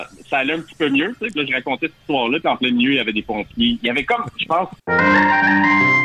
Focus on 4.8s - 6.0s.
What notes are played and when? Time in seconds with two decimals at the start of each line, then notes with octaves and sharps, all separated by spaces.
4.87 F2 A#4
4.99 G2 C5
5.16 A#5
5.32 G5
5.42 G2 G5
5.48 A#5
5.64 G2 C6
5.80 C3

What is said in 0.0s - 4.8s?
ça allait un petit peu mieux tu sais puis là je racontais cette histoire là puis en plein milieu il y avait des pompiers il y avait comme je pense